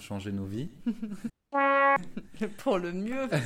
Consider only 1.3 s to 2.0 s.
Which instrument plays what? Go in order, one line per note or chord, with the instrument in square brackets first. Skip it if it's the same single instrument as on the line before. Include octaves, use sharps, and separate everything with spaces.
[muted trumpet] C#4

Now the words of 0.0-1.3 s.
changer nos vies,